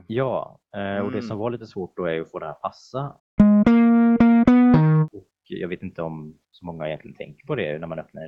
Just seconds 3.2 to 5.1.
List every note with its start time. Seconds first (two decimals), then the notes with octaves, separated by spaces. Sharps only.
3.40 G#3
3.66 A#3
4.20 A#3
4.47 B3
4.74 D#3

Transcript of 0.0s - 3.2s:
Ja, och det Mm. som var lite svårt då är att få det att passa.